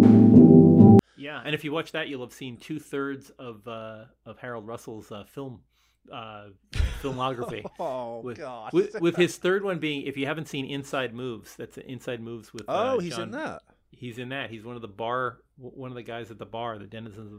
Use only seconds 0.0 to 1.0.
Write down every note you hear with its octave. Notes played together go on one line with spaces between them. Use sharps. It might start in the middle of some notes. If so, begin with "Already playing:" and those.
Already playing: B1 A2 G3 D4
G1 G2 E3 G3
A2 G3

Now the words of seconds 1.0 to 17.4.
Yeah, and if you watch that, you'll have seen two thirds of uh, of Harold Russell's uh, film uh, filmography. Oh with, God! with, with his third one being, if you haven't seen Inside Moves, that's Inside Moves with. uh, oh, he's John- in that. He's in that. He's one of the bar, one of the guys at the bar, the denizens of